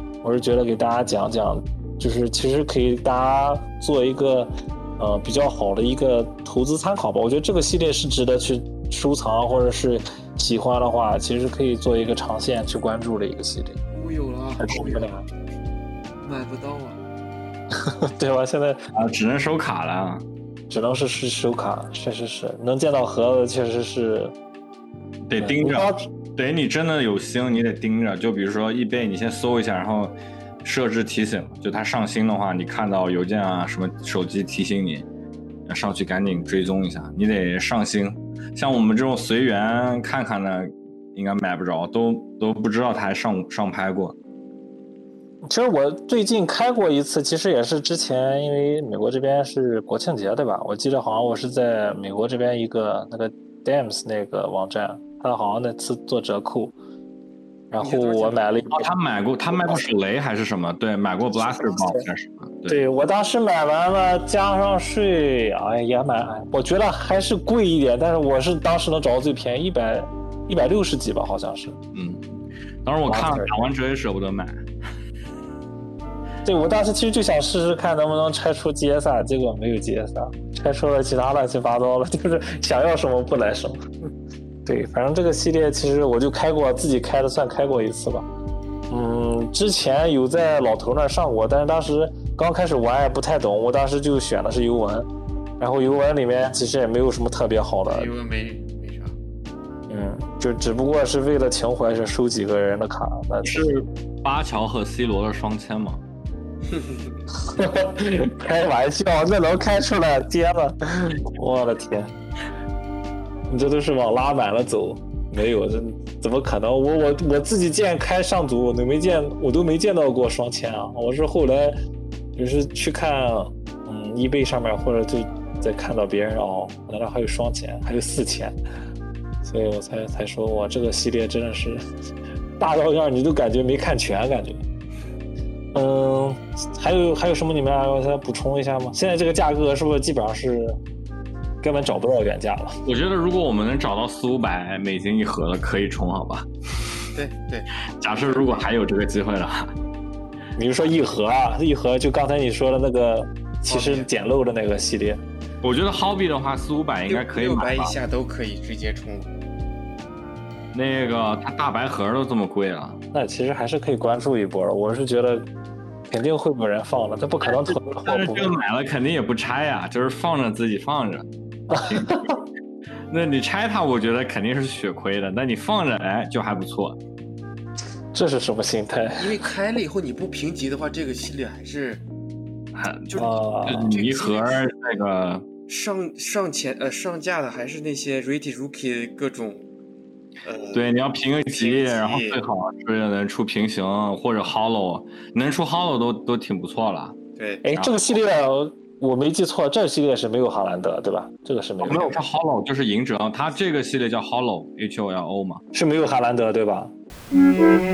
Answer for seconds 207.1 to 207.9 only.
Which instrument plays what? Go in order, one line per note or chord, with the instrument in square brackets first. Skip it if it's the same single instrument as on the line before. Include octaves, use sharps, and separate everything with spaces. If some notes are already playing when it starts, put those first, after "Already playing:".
[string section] F#3 [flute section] C#4
[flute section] E4 A4 C5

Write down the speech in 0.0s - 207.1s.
我是觉得给大家讲讲，就是其实可以大家做一个呃比较好的一个投资参考吧。我觉得这个系列是值得去收藏或者是。喜欢的话，其实可以做一个长线去关注的一个系列。我有了，我有了，买不到啊。对吧？现在啊，只能收卡了，只能是是手卡，确实是能见到盒子，确实是得盯着。对你真的有星，你得盯着。就比如说易贝，你先搜一下，然后设置提醒，就它上新的话，你看到邮件啊什么，手机提醒你，上去赶紧追踪一下，你得上星。像我们这种随缘看看的，应该买不着，都都不知道它还上上拍过。其实我最近开过一次，其实也是之前，因为美国这边是国庆节，对吧？我记得好像我是在美国这边一个那个 Dams 那个网站，他好像那次做折扣。然后我买了一，哦，他买过，他卖过手雷还是什么？对，买过 Blaster Box 还是什么？对，我当时买完了，加上税，哎也买，我觉得还是贵一点，但是我是当时能找到最便宜，一百一百六十几吧，好像是。嗯，当时我看了打完折也舍不得买。对，我当时其实就想试试看能不能拆出 GS，结果没有 GS，拆出了其他乱七八糟的，就是想要什么不来什么。对，反正这个系列其实我就开过，自己开的算开过一次吧。嗯，之前有在老头那上过，但是当时刚开始玩也不太懂，我当时就选的是尤文，然后尤文里面其实也没有什么特别好的。尤文没没啥。嗯，就只不过是为了情怀，是收几个人的卡。那是 巴乔和 C 罗的双签吗？开玩笑，那能开出来？天呐，我的天！你这都是往拉满了走，没有这怎么可能？我我我自己见开上组，我都没见，我都没见到过双签啊！我是后来就是去看，嗯，易贝上面或者就再看到别人哦，原来还有双签，还有四签，所以我才才说我这个系列真的是大到样，你都感觉没看全，感觉。嗯，还有还有什么你们要再补充一下吗？现在这个价格是不是基本上是？根本找不到原价了。我觉得如果我们能找到四五百美金一盒的，可以冲，好吧？对对。假设如果还有这个机会的话，比如说一盒啊，一盒就刚才你说的那个，其实简陋的那个系列。我觉得 Hobby 的话，四五百应该可以买。六百以下都可以直接冲。那个它大白盒都这么贵了，那其实还是可以关注一波。我是觉得肯定会有人放的，这不可能囤货。但是这个买了肯定也不拆呀，就是放着自己放着。那你拆它，我觉得肯定是血亏的。那你放着，哎，就还不错。这是什么心态？因为开了以后你不评级的话，这个系列还是很就是一盒 那个上上前呃上架的还是那些 Rated Rookie 各种 呃。对，你要评个级，然后最好是能出平行 或者 Hollow，能出 Hollow 都都挺不错了。对，哎，这个系列。我没记错，这个系列是没有哈兰德，对吧？这个是没有。没有，它 Hollow 就是赢者，它这个系列叫 Hollow H O L O 嘛，是没有哈兰德，对吧？